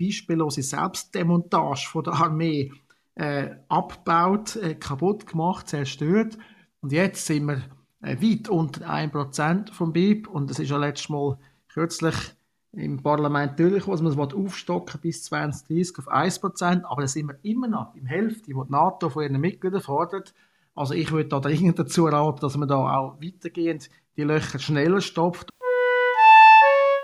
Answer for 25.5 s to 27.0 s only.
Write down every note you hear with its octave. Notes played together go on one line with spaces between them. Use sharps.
B4
A5
C#5